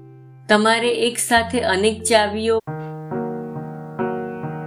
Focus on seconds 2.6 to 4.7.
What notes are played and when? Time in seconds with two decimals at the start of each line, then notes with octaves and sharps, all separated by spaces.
2.67 D#3
3.11 F#3 A#3
3.55 D#3
3.99 F#3 A#3
4.43 D#3